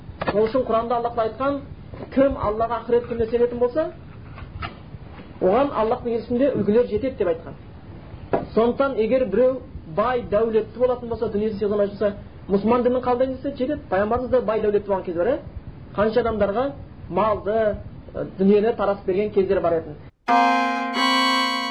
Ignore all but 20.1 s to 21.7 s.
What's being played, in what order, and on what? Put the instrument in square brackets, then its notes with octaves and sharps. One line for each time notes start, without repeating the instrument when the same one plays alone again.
[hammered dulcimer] A#3 [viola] C4 [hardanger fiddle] G#5
[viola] C4 [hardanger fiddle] B5 C#6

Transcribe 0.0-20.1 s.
Сол үшін құранда алла тағала айтқан кім аллаға ақырет күніне сенетін болса оған аллахтың елшісінде үлгілер жетеді деп айтқан. Сондықтан егер біреу бай дәулетті болатын болса дүниесін сыйғызамай жатса мұсылман дінін қабылдаймын десе жетеді. Пайғамбарымыз да бай дәулетті болған кезі бар иә қанша адамдарға малды дүниені таратып берген кездер бар еді.